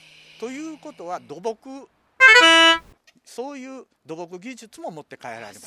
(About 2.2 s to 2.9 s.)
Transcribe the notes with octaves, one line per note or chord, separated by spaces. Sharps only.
C5
A4
B4
E4